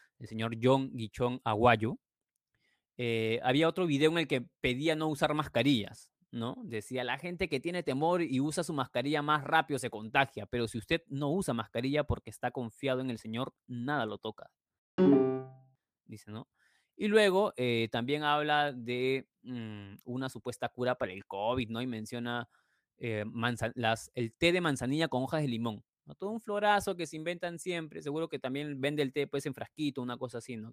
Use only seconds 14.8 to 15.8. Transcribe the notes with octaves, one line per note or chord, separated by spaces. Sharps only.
F#3
C#3
C3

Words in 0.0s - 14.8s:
El señor John Guichón Aguayo. Eh, había otro video en el que pedía no usar mascarillas. ¿No? Decía, la gente que tiene temor y usa su mascarilla más rápido se contagia, pero si usted no usa mascarilla porque está confiado en el Señor, nada lo toca,